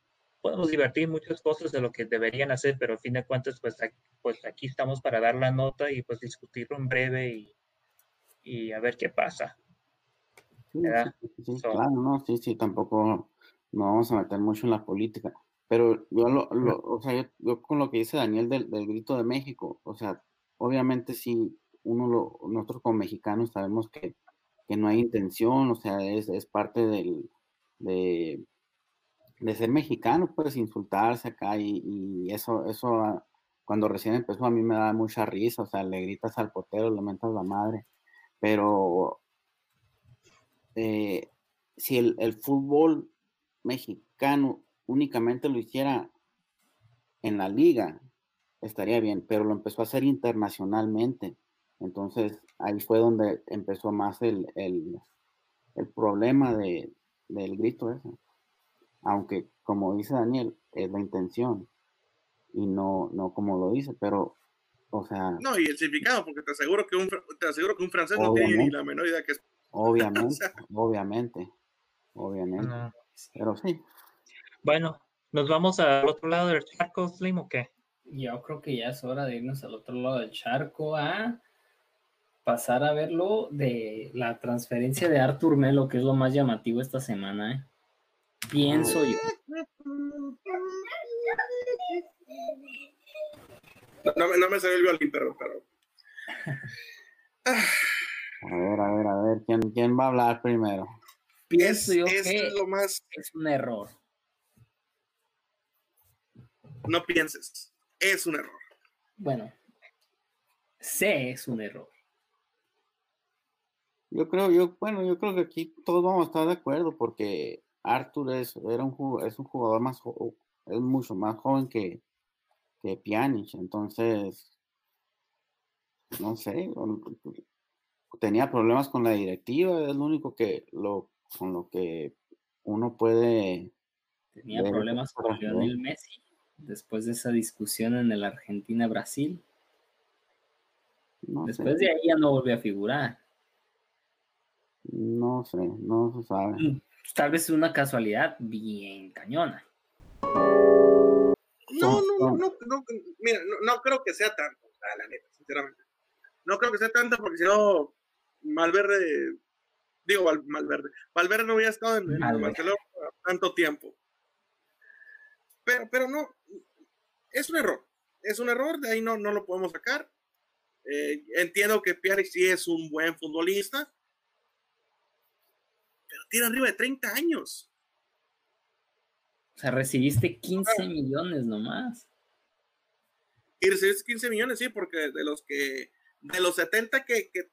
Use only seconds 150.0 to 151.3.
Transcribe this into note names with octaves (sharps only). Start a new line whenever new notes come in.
C#5
C#3 E3 G3 D5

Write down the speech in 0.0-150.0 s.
Podemos divertir muchas cosas de lo que deberían hacer, pero al fin de cuentas, pues, pues aquí estamos para dar la nota y pues discutirlo en breve y y a ver qué pasa. Sí, sí, claro, no, sí, sí, tampoco no vamos a meter mucho en la política. Pero yo, lo, o sea, yo, con lo que dice Daniel del, grito de México, o sea, obviamente sí, uno lo, nosotros como mexicanos sabemos que, que no hay intención, o sea, es, es parte del, de, ser mexicano, pues insultarse acá y, y, eso, eso cuando recién empezó a mí me da mucha risa, o sea, le gritas al portero, le mentas la madre pero eh, si el, fútbol mexicano únicamente lo hiciera en la liga, estaría bien, pero lo empezó a hacer internacionalmente. Entonces ahí fue donde empezó más el, el, problema de, del grito ese. Aunque, como dice Daniel, es la intención y no, no como lo dice, pero o sea. No, y el significado, porque te aseguro que un, te aseguro que un francés no tiene ni la menor idea que es. Obviamente, obviamente, obviamente. Pero sí. Bueno, ¿nos vamos al otro lado del charco, Slim, o qué? Yo creo que ya es hora de irnos al otro lado del charco a pasar a verlo de la transferencia de Artur Melo, que es lo más llamativo esta semana, ¿eh? Pienso yo. No, no me salió el violín, pero. pero... A ver, a ver, a ver, ¿quién, quién va a hablar primero? Pienso yo que lo más... es un error. No pienses, es un error. Bueno, sé es un error. Yo creo, yo, bueno, yo creo que aquí todos vamos a estar de acuerdo porque Arthur es, era un, es un jugador más, es mucho más joven que, que Pjanic, entonces, no sé, tenía problemas con la directiva, es lo único que, lo, con lo que uno puede... Tenía problemas con Lionel Messi, después de esa discusión en el Argentina-Brasil. después de ahí ya no volvió a figurar. No sé, no se sabe. Mm, tal vez es una casualidad bien cañona.